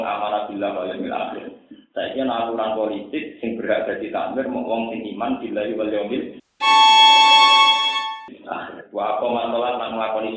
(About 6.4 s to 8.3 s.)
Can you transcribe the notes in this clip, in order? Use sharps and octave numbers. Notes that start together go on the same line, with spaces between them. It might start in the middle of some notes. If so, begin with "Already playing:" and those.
A5 C#6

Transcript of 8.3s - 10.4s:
akhir. Wa apa masalah lan nglakoni